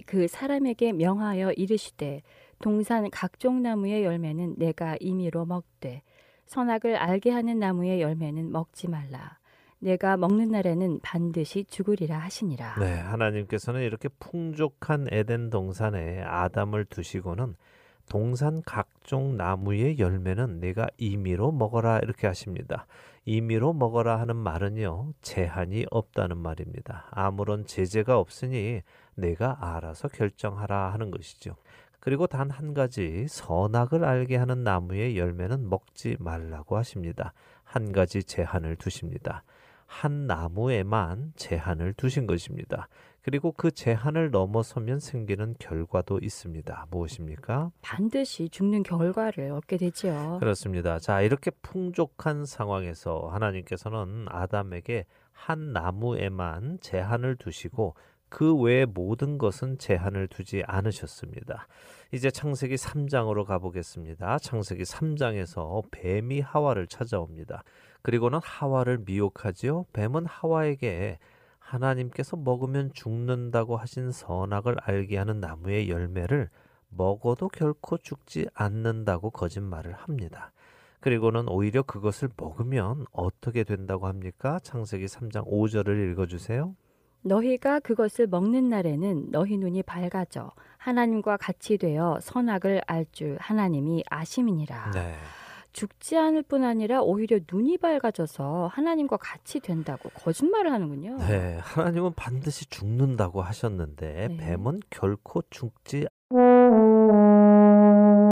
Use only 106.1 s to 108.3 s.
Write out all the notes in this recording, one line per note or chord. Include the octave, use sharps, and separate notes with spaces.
B3
A3
G#3